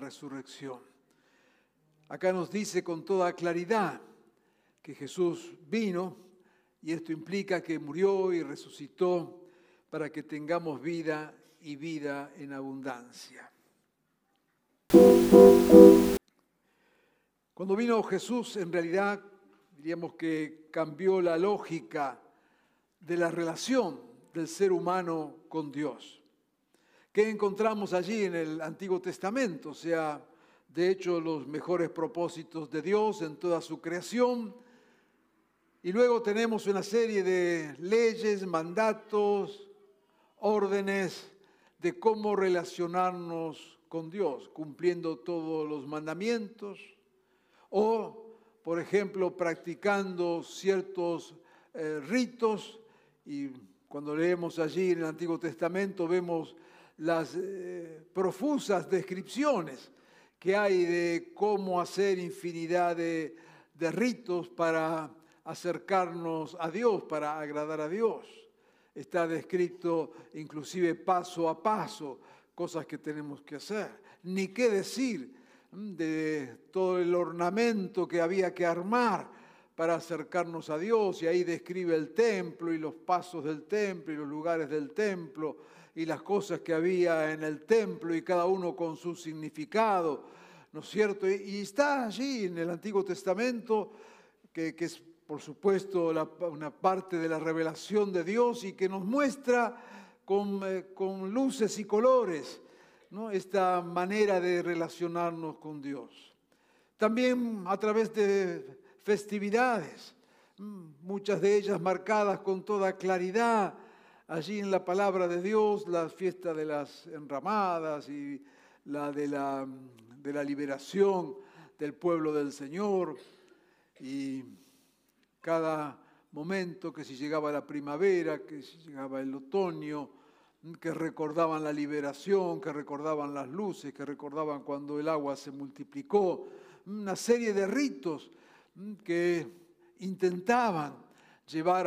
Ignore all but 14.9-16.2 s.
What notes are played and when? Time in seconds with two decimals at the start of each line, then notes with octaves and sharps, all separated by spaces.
14.93 G3 B3 F4
15.31 G3 B3 F4
15.70 G3 B3 E4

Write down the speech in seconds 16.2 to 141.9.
Cuando vino Jesús, en realidad diríamos que cambió la lógica de la relación del ser humano con Dios. ¿Qué encontramos allí en el Antiguo Testamento? O sea, de hecho, los mejores propósitos de Dios en toda su creación. Y luego tenemos una serie de leyes, mandatos, órdenes de cómo relacionarnos con Dios, cumpliendo todos los mandamientos o, por ejemplo, practicando ciertos eh, ritos y cuando leemos allí en el Antiguo Testamento vemos las eh, profusas descripciones que hay de cómo hacer infinidad de, de ritos para acercarnos a Dios, para agradar a Dios. Está descrito inclusive paso a paso cosas que tenemos que hacer. Ni qué decir de todo el ornamento que había que armar para acercarnos a Dios y ahí describe el templo y los pasos del templo y los lugares del templo y las cosas que había en el templo y cada uno con su significado, ¿no es cierto? Y está allí en el Antiguo Testamento, que, es por supuesto una parte de la revelación de Dios y que nos muestra con, eh, con luces y colores esta manera de relacionarnos con Dios. También a través de festividades, mm, muchas de ellas marcadas con toda claridad, allí en la palabra de Dios, la fiesta de las enramadas y la de la, de la liberación del pueblo del Señor, y cada momento que si llegaba la primavera, que si llegaba el otoño, que recordaban la liberación, que recordaban las luces, que recordaban cuando el agua se multiplicó, una serie de ritos que intentaban llevar